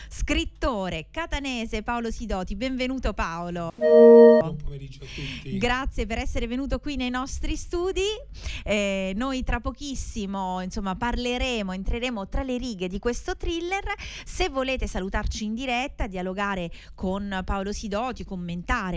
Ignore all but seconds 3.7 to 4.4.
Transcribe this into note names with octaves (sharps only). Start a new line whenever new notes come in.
A#3 D#5